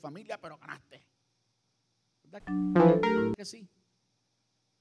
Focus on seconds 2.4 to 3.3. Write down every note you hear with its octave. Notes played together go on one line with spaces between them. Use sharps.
F#3 D4
E3 F3
A4
A3 G4 A#4
A2 E4